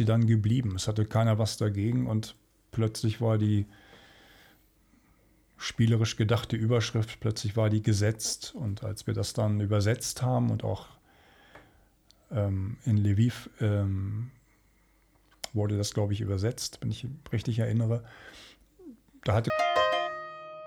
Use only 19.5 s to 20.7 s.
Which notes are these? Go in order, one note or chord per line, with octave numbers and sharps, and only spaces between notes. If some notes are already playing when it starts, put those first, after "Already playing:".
Already playing: D#5
F4
C5 D#5
F4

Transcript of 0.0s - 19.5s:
dann geblieben. Es hatte keiner was dagegen und plötzlich war die spielerisch gedachte Überschrift, plötzlich war die gesetzt und als wir das dann übersetzt haben und auch ähm, in Lviv ähm, wurde das, glaube ich, übersetzt, wenn ich richtig erinnere, da hatte